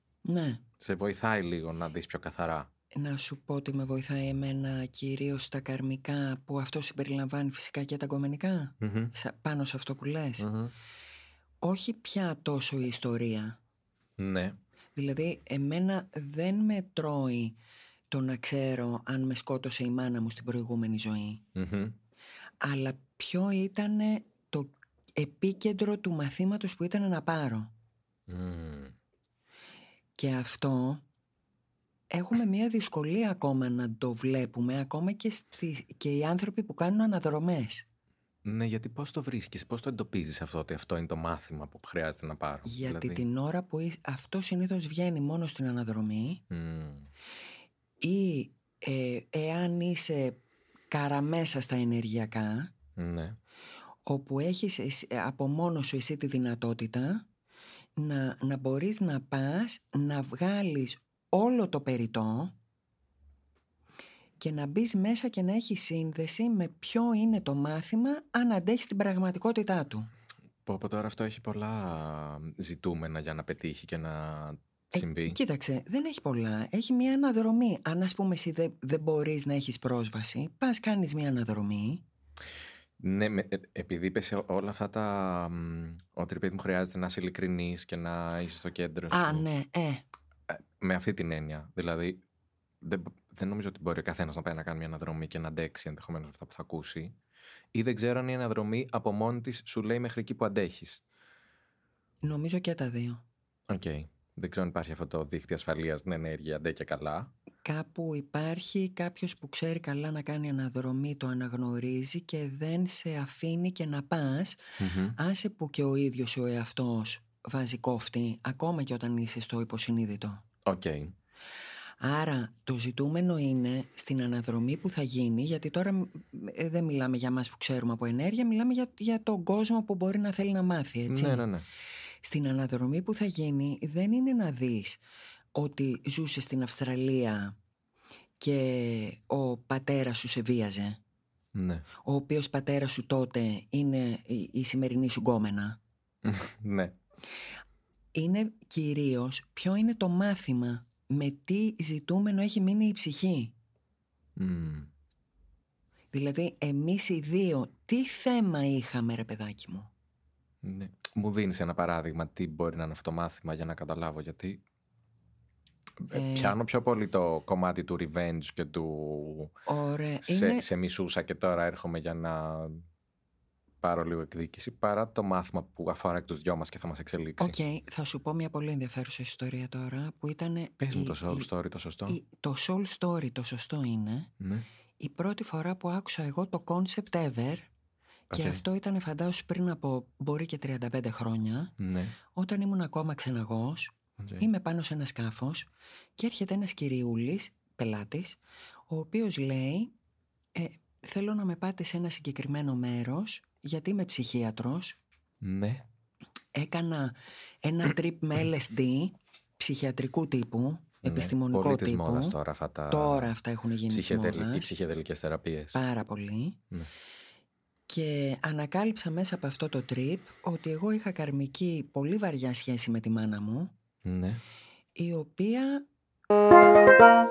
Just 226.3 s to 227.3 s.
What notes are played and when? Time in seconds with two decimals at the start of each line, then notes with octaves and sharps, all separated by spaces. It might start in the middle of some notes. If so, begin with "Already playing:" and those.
Already playing: G#3
226.51 F4
226.63 F5
226.75 D#5
226.87 C5
227.00 A#3 A#4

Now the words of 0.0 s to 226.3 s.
Ναι. Σε βοηθάει λίγο να δεις πιο καθαρά. Να σου πω ότι με βοηθάει εμένα κυρίως στα καρμικά που αυτό συμπεριλαμβάνει φυσικά και τα γκομενικά. Μμμ. Σα- Πάνω σε αυτό που λες. Μμμ. Όχι πια τόσο η ιστορία. Ναι. Δηλαδή εμένα δεν με τρώει το να ξέρω αν με σκότωσε η μάνα μου στην προηγούμενη ζωή. Μμμ. Αλλά ποιο ήταν το επίκεντρο του μαθήματος που ήταν να πάρω. Μμμ. Και αυτό έχουμε μια δυσκολία ακόμα να το βλέπουμε ακόμα και, στη, και οι άνθρωποι που κάνουν αναδρομές. Ναι, γιατί πώς το βρίσκεις, πώς το εντοπίζεις αυτό ότι αυτό είναι το μάθημα που χρειάζεται να πάρω. Γιατί Δηλαδή, την ώρα που είσαι- αυτό συνήθως βγαίνει μόνο στην αναδρομή μμ, ή ε, εάν είσαι καραμέσα στα ενεργειακά Ναι. όπου έχεις εσύ- από μόνο σου εσύ τη δυνατότητα να, να μπορείς να πας να βγάλεις όλο το περιττό και να μπεις μέσα και να έχεις σύνδεση με ποιο είναι το μάθημα αν αντέχεις την πραγματικότητά του. Πω, πω τώρα αυτό έχει πολλά ζητούμενα για να πετύχει και να συμβεί. Ε, κοίταξε, δεν έχει πολλά. Έχει μια αναδρομή. Αν ας πούμε εσύ δεν, δεν μπορείς να έχεις πρόσβαση, πας κάνεις μια αναδρομή. Ναι, με- ε, επειδή είπες όλα αυτά τα. μ, Ότι ρε παιδί μου χρειάζεται να είσαι ειλικρινής και να είσαι στο κέντρο σου. Α, ναι, ε. Ε, Με αυτή την έννοια. Δηλαδή, δεν, δεν νομίζω ότι μπορεί ο καθένας να πάει να κάνει μια αναδρομή και να αντέξει ενδεχομένως αυτά που θα ακούσει. Ή δεν ξέρω αν η αναδρομή από μόνη της σου λέει μέχρι εκεί που αντέχεις. Νομίζω και τα δύο. Οκ. Δεν ξέρω αν υπάρχει αυτό το δίχτυ ασφαλείας στην ενέργεια, ντε και καλά. Κάπου υπάρχει κάποιος που ξέρει καλά να κάνει αναδρομή, το αναγνωρίζει και δεν σε αφήνει και να πας. Μμμ. Άσε που και ο ίδιος ο εαυτός βάζει κόφτη, ακόμα και όταν είσαι στο υποσυνείδητο. Οκ. Άρα το ζητούμενο είναι στην αναδρομή που θα γίνει, γιατί τώρα ε, δεν μιλάμε για μας που ξέρουμε από ενέργεια, μιλάμε για, για τον κόσμο που μπορεί να θέλει να μάθει, έτσι. Ναι, ναι, ναι. Στην αναδρομή που θα γίνει δεν είναι να δεις ότι ζούσε στην Αυστραλία και ο πατέρας σου σε βίαζε. Ναι. Ο οποίος πατέρας σου τότε είναι η, η σημερινή σου γκόμενα. ναι. Είναι κυρίως ποιο είναι το μάθημα, με τι ζητούμενο έχει μείνει η ψυχή. Μμ. Δηλαδή εμείς οι δύο τι θέμα είχαμε ρε παιδάκι μου; Ναι. Μου δίνεις ένα παράδειγμα τι μπορεί να είναι αυτό το μάθημα για να καταλάβω γιατί ε, Ε, πιάνω πιο πολύ το κομμάτι του revenge και του Ωραία. σε, Είναι... σε μισούσα και τώρα έρχομαι για να πάρω λίγο εκδίκηση παρά το μάθημα που αφορά και τους δυο μας και θα μας εξελίξει. Οκ, θα σου πω μια πολύ ενδιαφέρουσα ιστορία τώρα που ήταν... Πες μου η- το soul η- story το σωστό. η- το soul story το σωστό είναι Ναι. η πρώτη φορά που άκουσα εγώ το concept ever και Οκ. αυτό ήταν φαντάσου πριν από μπορεί και 35 χρόνια Ναι. όταν ήμουν ακόμα ξεναγός Οκ. Είμαι πάνω σε ένα σκάφος και έρχεται ένας κυριούλης, πελάτης, ο οποίος λέει ε, «Θέλω να με πάτε σε ένα συγκεκριμένο μέρος γιατί είμαι ψυχίατρος; Ναι. Έκανα ένα trip με LSD, ψυχιατρικού τύπου, επιστημονικό Ναι. Πολύ της τύπου. μόδας τώρα αυτά τα Τώρα αυτά έχουν γίνει της ψυχεδελ... οι μόδας. ψυχεδελικές θεραπείες. Πάρα πολύ. Ναι. Και ανακάλυψα μέσα από αυτό το trip ότι εγώ είχα καρμική πολύ βαριά σχέση με τη μάνα μου Ναι. η οποία